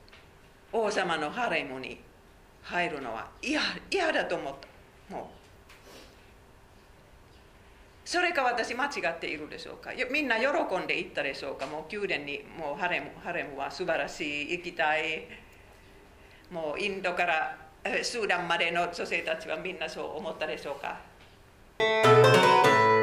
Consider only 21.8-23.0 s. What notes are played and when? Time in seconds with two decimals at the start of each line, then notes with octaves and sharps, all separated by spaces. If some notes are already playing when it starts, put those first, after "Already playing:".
Already playing: A3
22.04 B2 A4
22.24 C5
22.34 F#3
22.43 B4
22.64 A2 B4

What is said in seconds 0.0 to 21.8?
王様のハレムに入るのは嫌嫌だと思った。もうそれか私間違っているでしょうか？みんな喜んでいったでしょうか？もう宮殿にもうハレムハレムは素晴らしい行きたい。もうインドからスーダンまでの女性たちはみんなそう思ったでしょうか？